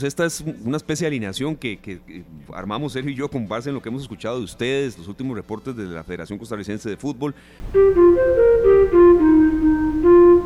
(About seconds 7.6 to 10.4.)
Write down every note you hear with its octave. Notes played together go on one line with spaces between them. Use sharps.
G4
F4
C5
A#4
G4
F4
D#4
D#4
F4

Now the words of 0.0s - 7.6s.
Esta es una especie de alineación que, armamos Sergio y yo con base en lo que hemos escuchado de ustedes, los últimos reportes de la Federación Costarricense de Fútbol.